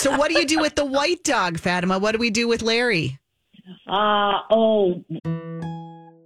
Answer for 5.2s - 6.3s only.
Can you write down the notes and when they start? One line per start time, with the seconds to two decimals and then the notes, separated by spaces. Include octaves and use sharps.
5.25 E3
5.62 G#5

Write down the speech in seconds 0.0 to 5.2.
So, what do you do with the white dog, Fatima? What do we do with Larry? Uh, oh,